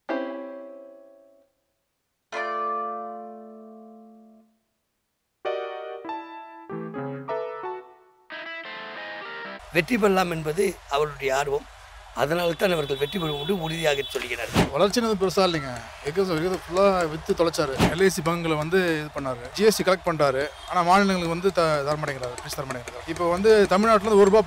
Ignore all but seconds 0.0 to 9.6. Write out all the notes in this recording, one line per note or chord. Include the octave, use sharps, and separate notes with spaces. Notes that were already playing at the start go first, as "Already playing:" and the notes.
C4 C#4 E4 G4 C5
A3 F4 D5 D6
F#4 G4 A#4 D5 D#5 F#5
E4 A5
E3 A3 G4
C#3 C4 C#4 G#4
A4 B4 E5 A#5 D6
F#4 A5
D#4 E4
E4
A3 C5
E4 C5 D#5 G#5
G4 A#4
G3 E4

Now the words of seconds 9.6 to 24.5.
வெற்றி பெறலாம் என்பது அவருடைய ஆர்வம். அதனால தான் அவர்கள் வெற்றி பெறும் என்று உறுதியாக சொல்கிறார் வளர்ச்சினது பெருசாக இல்லைங்க. எக்கஸ் விகிதம் ஃபுல்லாக விற்று தொலைச்சாரு. எல்ஐசி பங்குகளை வந்து இது பண்ணார். ஜிஎஸ்டி கலெக்ட் பண்ணுறாரு ஆனால் மாநிலங்களுக்கு வந்து த தர பிரிச்சு தர இப்போ வந்து தமிழ்நாட்டில் ஒரு ரூபா